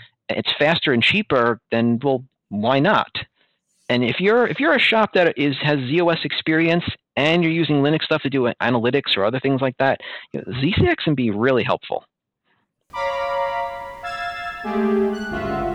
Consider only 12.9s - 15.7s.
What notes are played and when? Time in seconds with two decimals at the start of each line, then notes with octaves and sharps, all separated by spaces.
12.93 C#5 F5 A#5 B5 D6
14.03 F5 E6 G#6 A6 E7
14.64 G#3 A3 G4 G#4
15.13 F#6
15.30 G1 C#2 F4 F#4 E5